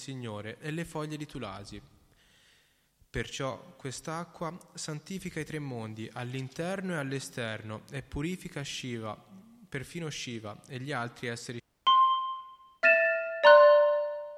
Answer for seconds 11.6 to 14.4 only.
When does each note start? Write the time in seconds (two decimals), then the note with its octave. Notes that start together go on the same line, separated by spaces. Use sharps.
11.87 C6
12.83 E5 F6 A6 A#6 D#7 E7
13.44 D5 A#5 C6 F#6